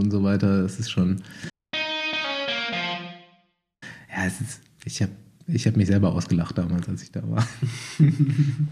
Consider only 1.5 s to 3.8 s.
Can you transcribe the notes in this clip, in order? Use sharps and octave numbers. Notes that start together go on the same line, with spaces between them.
D#4
D#4
C#4
A#3
F3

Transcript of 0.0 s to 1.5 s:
und so weiter. Das ist schon,